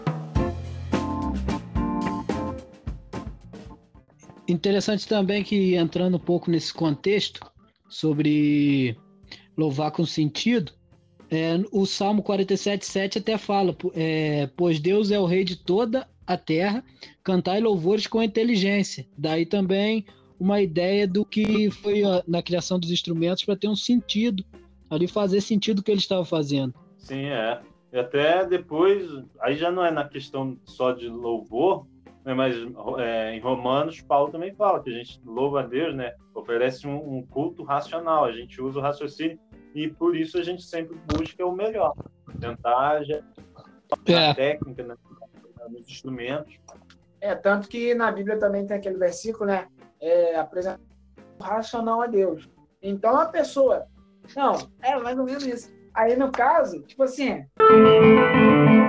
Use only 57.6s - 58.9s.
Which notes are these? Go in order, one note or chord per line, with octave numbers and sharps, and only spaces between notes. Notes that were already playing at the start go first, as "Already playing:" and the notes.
Already playing: A4
A3 C4
E3
A3 C4
E3 B4
A3 C4
D3
A3 C4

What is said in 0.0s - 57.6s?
Interessante também que entrando um pouco nesse contexto sobre louvar com sentido, é, o Salmo 47,7 até fala: é, Pois Deus é o rei de toda a terra, cantai louvores com inteligência. Daí também uma ideia do que foi na criação dos instrumentos para ter um sentido, ali fazer sentido o que ele estava fazendo. Sim, é. E até depois, aí já não é na questão só de louvor, né, mas é, em Romanos, Paulo também fala que a gente louva a Deus, né? Oferece um, um culto racional, a gente usa o raciocínio e por isso a gente sempre busca o melhor, tentar É. a técnica, né, nos instrumentos. É, tanto que na Bíblia também tem aquele versículo, né? É, apresentar o racional a Deus. Então a pessoa. Não, é mais ou menos isso. Aí no caso, tipo assim,